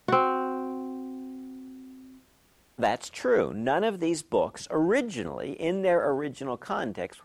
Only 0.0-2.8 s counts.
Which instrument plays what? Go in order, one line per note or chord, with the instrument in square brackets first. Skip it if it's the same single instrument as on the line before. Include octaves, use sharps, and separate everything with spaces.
[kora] C4 F#4